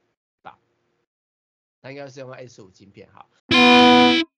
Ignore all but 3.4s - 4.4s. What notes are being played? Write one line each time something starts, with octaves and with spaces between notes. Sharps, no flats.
B3 E4 C6